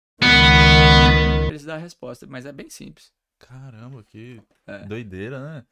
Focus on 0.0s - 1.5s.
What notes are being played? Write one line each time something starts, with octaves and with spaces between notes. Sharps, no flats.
C#2 D#3 B3